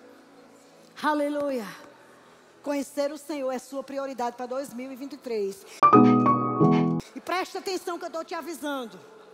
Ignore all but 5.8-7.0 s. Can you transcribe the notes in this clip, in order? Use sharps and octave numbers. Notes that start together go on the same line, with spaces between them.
D6
B2 G#3 B3 D#4 D#6
C#6
E3 G#3 B3